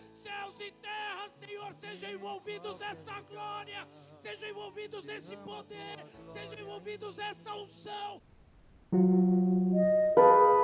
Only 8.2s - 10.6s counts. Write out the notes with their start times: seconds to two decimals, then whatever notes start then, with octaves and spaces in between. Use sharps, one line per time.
8.92 F#3 F4 F#4
9.73 D#5
10.17 G#4 B4 F5 A5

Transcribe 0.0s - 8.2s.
Céus e terra, Senhor, sejam envolvidos nesta glória, sejam envolvidos nesse poder, sejam envolvidos nessa unção.